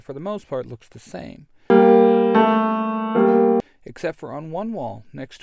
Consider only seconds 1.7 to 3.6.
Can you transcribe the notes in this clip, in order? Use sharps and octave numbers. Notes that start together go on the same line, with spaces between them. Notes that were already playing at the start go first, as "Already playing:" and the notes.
Already playing: G3 A#3
A3
G3 A#3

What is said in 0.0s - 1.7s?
for the most part, looks the same,